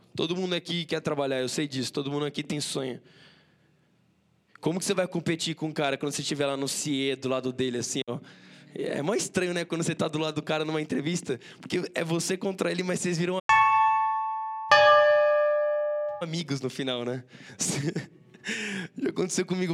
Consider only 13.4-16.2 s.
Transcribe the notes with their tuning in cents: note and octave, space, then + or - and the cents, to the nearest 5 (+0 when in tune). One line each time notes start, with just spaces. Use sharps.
A5 +0 C#6 +0
D5 +20 G#5 +0